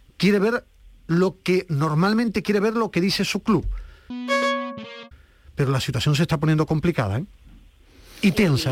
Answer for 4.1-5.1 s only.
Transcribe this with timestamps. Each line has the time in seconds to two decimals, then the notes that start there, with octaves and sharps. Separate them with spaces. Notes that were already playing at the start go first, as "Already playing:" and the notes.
Already playing: B3
4.29 C#5
4.78 A3
4.84 A#3